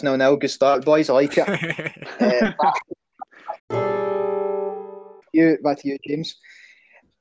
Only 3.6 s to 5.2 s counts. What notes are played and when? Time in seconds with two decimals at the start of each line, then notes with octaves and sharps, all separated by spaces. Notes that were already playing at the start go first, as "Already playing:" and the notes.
3.70 G3 G#4 A4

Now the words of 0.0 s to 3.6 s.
no now Good start, boys. I like it. Uh, back